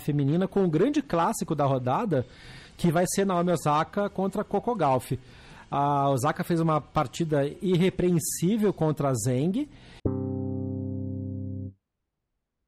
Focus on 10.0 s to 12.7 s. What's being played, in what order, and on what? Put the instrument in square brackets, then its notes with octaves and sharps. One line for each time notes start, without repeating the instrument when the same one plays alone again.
[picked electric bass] G2 C3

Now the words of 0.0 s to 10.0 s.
feminina com o grande clássico da rodada, que vai ser Naomi Osaka contra Coco Gauff. A Osaka fez uma partida irrepreensível contra a Zeng